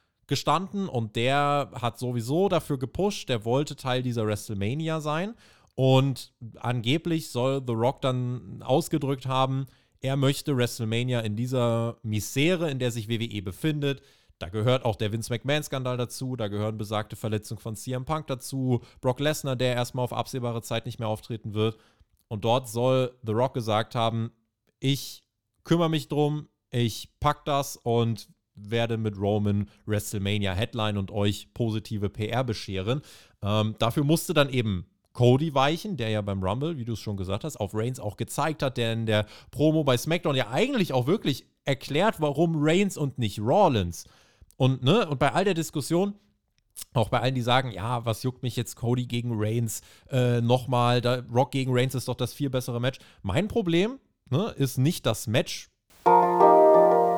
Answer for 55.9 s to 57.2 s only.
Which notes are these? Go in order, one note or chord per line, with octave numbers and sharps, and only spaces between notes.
F3 A#4
F4
A#3 D#4 G4
F3 D5
A#4